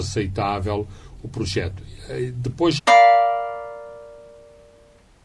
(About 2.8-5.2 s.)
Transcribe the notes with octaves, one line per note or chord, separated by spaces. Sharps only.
A#4 D5 F5 B5